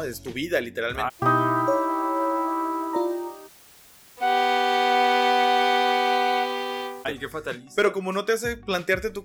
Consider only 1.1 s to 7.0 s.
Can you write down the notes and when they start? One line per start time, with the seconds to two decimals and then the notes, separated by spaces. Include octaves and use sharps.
1.22 B2 D#4 E4 G4
1.68 C#5
2.93 F4 D5 A#5
4.21 B3 G4 F#5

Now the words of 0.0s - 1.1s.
Es tu vida, literalmente.